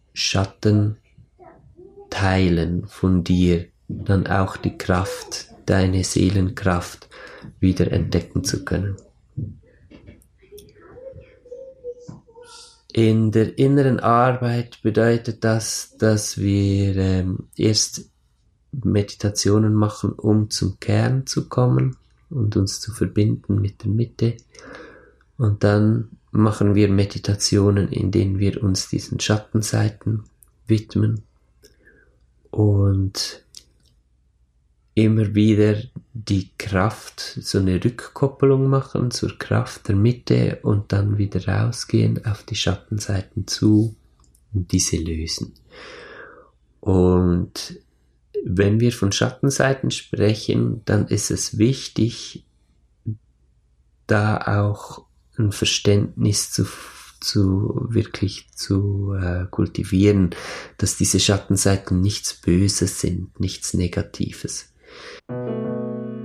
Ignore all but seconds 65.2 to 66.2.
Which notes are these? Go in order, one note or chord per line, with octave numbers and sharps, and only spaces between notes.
B2
A3
B2